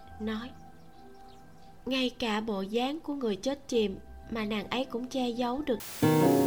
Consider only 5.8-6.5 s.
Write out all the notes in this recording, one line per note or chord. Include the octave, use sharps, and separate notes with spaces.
B2 D#3
F#3 C#4 F4 G#4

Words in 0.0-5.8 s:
nói, ngay cả bộ dáng của người chết chìm mà nàng ấy cũng che giấu được